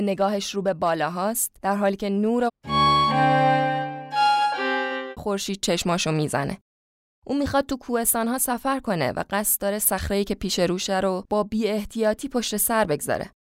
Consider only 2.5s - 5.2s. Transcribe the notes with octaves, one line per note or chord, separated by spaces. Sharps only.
D2 G#5 C#6
D3 C4 G5
G#5 F6
C4 G4